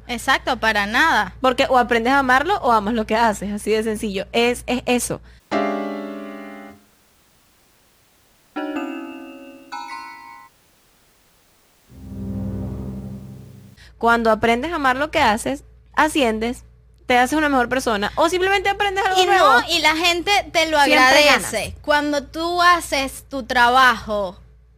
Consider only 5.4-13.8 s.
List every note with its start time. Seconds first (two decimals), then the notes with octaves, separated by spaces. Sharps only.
5.51 G#3 C#4 D4 G4 E5 F5
8.56 D4 D#4 F#4 C#5 D#5
8.76 C4 C#4 E4 C#5 E7 F7
9.72 G#5 A#5 B5 E6 F#6
9.88 A#5 C6 B6 C#7
11.89 C2 F2 G#2 G3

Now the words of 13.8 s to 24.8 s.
Cuando aprendes a amar lo que haces, asciendes, te haces una mejor persona o simplemente aprendes algo Y nuevo. no, y la gente te lo agradece. Cuando tú haces tu trabajo